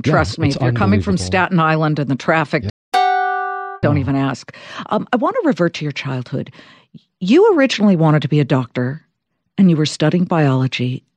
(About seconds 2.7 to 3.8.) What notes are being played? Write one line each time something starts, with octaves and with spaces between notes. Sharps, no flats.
G4 F#5